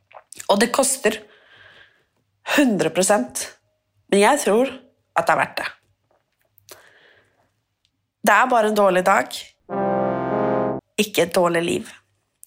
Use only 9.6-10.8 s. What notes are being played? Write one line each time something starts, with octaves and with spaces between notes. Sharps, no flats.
C2 C3 F3 G3
G#3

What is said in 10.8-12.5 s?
ikke et dårlig liv.